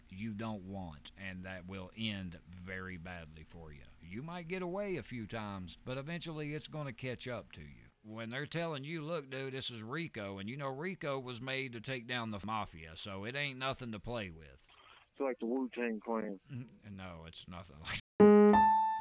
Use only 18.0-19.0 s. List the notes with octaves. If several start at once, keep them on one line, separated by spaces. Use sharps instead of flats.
G#3
A5